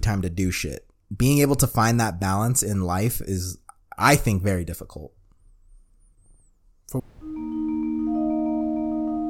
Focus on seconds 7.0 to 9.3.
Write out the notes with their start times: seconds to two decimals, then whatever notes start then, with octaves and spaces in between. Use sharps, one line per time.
7.21 D#4
7.36 A#3
7.52 D#4
7.69 A#3
7.83 A#3
7.99 D#4
8.07 F5
8.15 D#4 D#5
8.30 A#3
8.46 A#3
8.61 A#3
8.77 A#3
8.92 D#4
9.07 D#4 F5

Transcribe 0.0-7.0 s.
time to do shit, being able to find that balance in life is, I think, very difficult. For